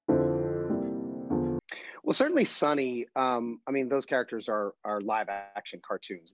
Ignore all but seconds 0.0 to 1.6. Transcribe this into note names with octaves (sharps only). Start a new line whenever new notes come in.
F2 D3 F3 C4 E4
C3 G3 A#3 E4 A#4
E2 D3 F3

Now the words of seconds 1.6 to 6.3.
well, certainly Sunny. Um, I mean, those characters are are live action cartoons.